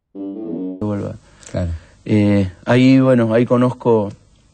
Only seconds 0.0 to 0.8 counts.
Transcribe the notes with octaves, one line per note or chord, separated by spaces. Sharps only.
G2
A2
E2
F#2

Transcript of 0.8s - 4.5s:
vuelva. Claro. Eh, ahí, bueno, ahí conozco